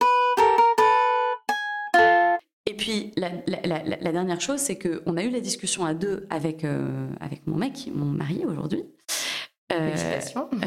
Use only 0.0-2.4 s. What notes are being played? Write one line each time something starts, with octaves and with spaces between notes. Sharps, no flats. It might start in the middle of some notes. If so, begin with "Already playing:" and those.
B4
G4 A4 A#4
A#4
A4 B4
G#5
F4 A4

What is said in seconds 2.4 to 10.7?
Et puis la, dernière chose, c'est qu'on a eu la discussion à deux avec avec mon mec, mon mari aujourd'hui. Félicitations.